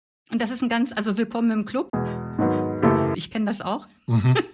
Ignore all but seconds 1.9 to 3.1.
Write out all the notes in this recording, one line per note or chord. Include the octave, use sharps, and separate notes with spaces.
E2 B2 G#3 G#4
G#2 D#3 F#3 B3
F#2 C#3 E3 A3 G4 A4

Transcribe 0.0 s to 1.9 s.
Und das ist ein ganz, also willkommen im Club.